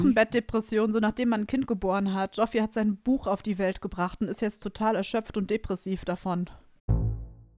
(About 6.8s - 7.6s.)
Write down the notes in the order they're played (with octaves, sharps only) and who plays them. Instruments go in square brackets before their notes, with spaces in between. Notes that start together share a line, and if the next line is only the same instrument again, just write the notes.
[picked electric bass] A1